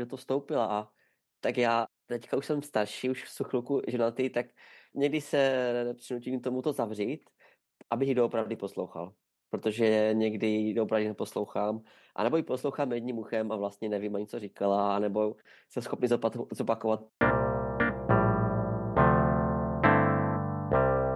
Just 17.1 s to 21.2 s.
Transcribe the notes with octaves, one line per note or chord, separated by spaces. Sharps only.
C2 A#2 G3 A#3 D4
A#3 D4
A#1 A2 G3
D2 C3 F3 A3
G2 D3 A3 C4 E4
C2 C3 G3